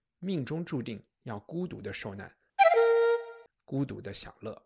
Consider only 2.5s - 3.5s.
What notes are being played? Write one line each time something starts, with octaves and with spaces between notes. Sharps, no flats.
G5
E5
F5
A#4